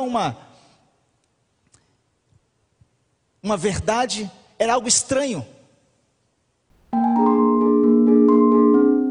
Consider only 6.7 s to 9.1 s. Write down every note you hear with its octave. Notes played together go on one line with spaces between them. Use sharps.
A#3 G5
G#5
D4 G#4 A#5
C6
A#3
D4 G#4
A#3
D4 G#4
A#3 C6
D4 G#4
C4